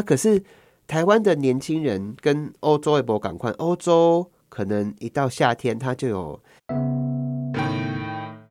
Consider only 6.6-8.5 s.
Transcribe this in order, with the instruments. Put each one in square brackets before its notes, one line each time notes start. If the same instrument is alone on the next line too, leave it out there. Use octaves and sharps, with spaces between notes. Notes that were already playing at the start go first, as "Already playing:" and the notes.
[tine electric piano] C#3 B3 E5
[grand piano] A2 D#3 G5